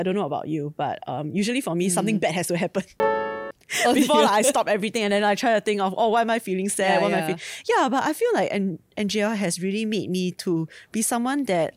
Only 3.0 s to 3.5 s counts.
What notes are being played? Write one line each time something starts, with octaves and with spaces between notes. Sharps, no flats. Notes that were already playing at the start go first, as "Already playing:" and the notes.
Already playing: G#2 A4 C#5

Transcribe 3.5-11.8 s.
Mm. Before yeah. I stop everything and then I try to think of, oh, why am I feeling sad? Yeah, what am. I feeling? Yeah, but I feel like N- NGL has really made me to be someone that